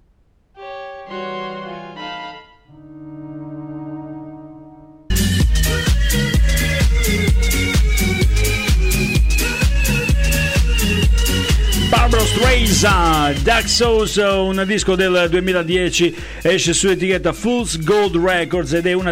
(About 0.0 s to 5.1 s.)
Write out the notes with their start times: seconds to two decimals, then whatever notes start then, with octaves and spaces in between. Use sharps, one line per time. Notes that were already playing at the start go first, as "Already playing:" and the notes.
0.56 G4 C#5
1.07 E3 G3 F#4 C#5 C6
1.64 F4 G#5
1.96 D#4 A4 F5 B5
2.69 D3 D#4